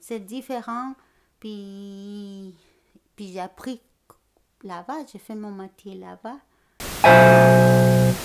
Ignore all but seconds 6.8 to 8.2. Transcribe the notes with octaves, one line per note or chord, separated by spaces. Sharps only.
B1 A#2 C5 E5 G#5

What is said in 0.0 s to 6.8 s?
C'est différent, puis, puis j'ai appris là-bas, j'ai fait mon métier là-bas.